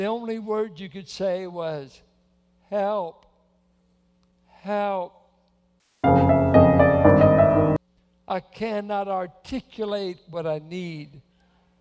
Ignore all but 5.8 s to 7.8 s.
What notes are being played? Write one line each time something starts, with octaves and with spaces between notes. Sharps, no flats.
F#1 F2 C#3 F5
E5
F#1 F2 C#3 D#5
D5
G#1 G2 D#3 D5
D#5
E5
D#3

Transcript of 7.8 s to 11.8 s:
I cannot articulate what I need,